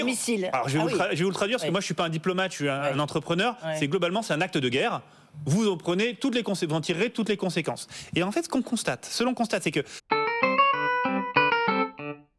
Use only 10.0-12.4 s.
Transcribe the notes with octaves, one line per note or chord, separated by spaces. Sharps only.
D3 A4
A#4
G3 C4 C5
C#5
D3 B4
G3 C4
D3 B4
A#4
G3 C4 A4
D3